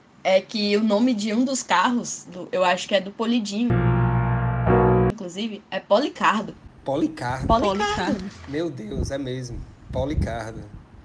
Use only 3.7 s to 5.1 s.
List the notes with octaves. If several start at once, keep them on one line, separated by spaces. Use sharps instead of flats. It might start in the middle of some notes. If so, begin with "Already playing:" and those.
Already playing: B1 A#2 F3 A#3
B1 B2 F#3 A#3